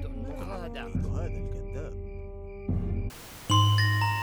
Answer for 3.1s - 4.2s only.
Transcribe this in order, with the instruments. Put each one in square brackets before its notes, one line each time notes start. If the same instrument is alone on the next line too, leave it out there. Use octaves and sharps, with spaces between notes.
[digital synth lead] G#2 [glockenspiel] C6 F#7
[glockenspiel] A6 A#6
A#5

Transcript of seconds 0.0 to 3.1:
مخادع هذا الكذاب.